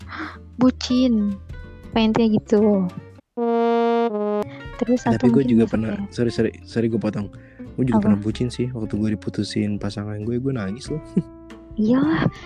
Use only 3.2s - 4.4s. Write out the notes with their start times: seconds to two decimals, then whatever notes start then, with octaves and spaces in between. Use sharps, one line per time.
3.39 A#3
4.10 G#3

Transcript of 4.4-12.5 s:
Terus tapi gue juga pernah kayak, sorry sorry. Sorry gue potong. Gue juga Apa? pernah bucin sih. Waktu gue diputusin pasangan gue gue nangis loh. Iyalah,